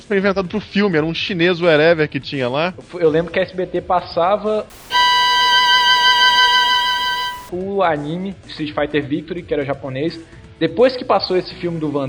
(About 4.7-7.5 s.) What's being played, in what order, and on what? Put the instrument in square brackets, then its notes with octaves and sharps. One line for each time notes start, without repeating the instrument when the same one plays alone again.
[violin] B5 G6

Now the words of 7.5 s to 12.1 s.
o anime Street Fighter Victory, que era japonês. Depois que passou esse filme do Van